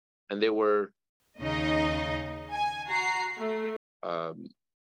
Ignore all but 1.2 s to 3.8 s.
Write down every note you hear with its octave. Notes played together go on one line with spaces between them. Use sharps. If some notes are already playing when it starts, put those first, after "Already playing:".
D#2 C#3 D#4 D#5
G#5
F#4 A#5 C7
A3